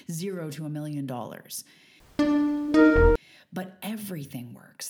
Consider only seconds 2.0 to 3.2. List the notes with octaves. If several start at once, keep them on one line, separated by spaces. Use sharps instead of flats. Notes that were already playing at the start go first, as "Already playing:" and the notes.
D4
D#4 A#4
E1